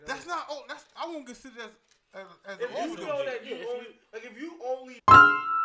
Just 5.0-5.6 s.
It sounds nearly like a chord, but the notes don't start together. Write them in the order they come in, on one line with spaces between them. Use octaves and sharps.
C6 E6 F6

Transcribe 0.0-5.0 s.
That's not. Oh, that's. I won't consider that as as, as If you know that you Yeah, only you- like if you only